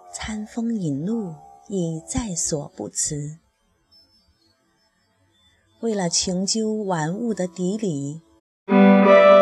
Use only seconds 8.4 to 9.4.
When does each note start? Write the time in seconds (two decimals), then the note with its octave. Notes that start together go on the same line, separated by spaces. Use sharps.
8.69 G3 B3
9.05 D5 E5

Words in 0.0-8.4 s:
餐风饮露，亦在所不辞。为了穷究玩物的底里，